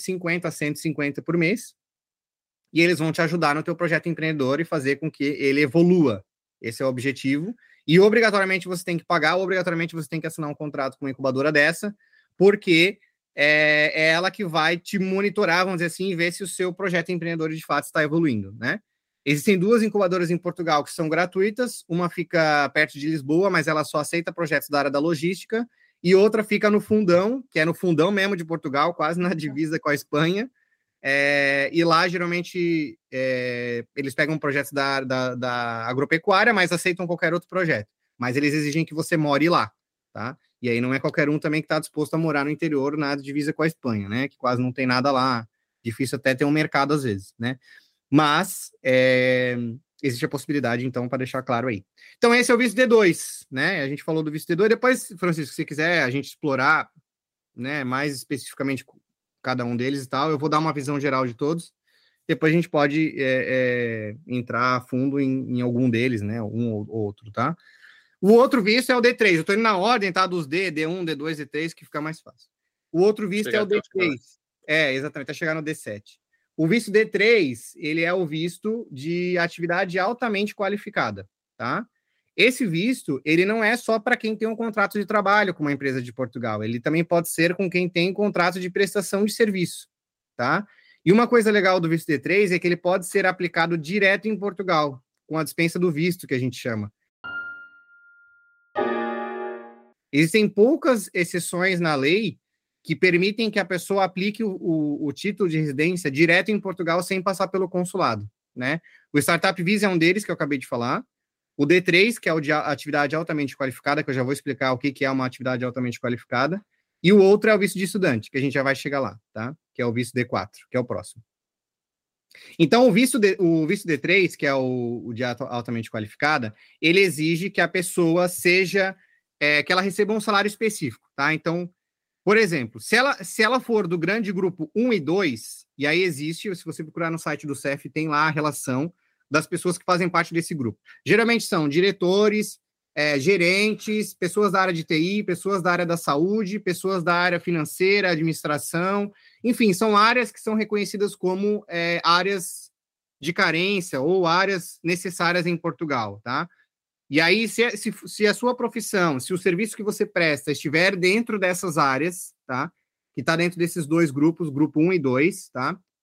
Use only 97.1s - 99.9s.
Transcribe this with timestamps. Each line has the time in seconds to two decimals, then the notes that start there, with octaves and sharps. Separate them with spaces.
97.24 F6
98.75 A#3 F4 F#4 G#4 D5 D#5